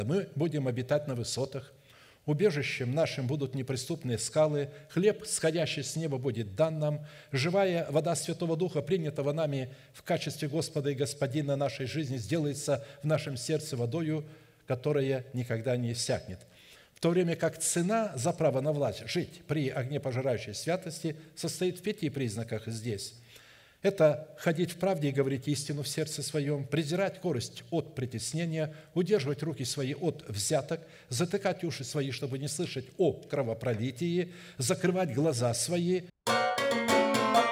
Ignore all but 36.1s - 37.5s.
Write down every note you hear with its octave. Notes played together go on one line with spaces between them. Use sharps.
A#4 C5 D5 F#5
C#4
A#3
A3 C#4 D#4 F#4
A3 C4
A#4 D5 F5